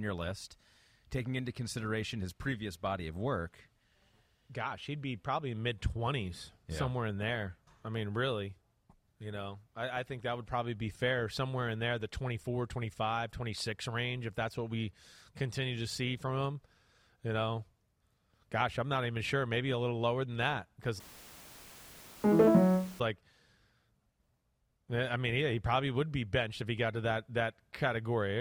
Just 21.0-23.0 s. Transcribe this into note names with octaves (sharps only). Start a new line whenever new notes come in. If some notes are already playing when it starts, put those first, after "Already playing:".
G#3
E3
A3
E4
F#3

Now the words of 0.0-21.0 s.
your list, taking into consideration his previous body of work. Gosh, he'd be probably mid twenties, Yeah. somewhere in there. I mean, really, you know, I, I think that would probably be fair, somewhere in there, the 24, 25, 26 range, if that's what we continue to see from him. You know, gosh, I'm not even sure. Maybe a little lower than that, because